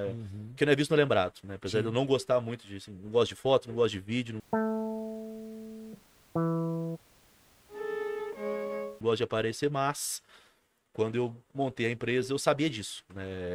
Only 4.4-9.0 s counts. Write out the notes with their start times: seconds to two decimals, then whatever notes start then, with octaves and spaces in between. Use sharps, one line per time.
4.53 A3
6.35 E3
7.73 G#4 A4
8.36 G#3 C#5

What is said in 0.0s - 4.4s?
Uhum. Que não é visto não é lembrado, né? Apesar Sim. de eu não gostar muito disso, não gosto de foto, não gosto de vídeo, não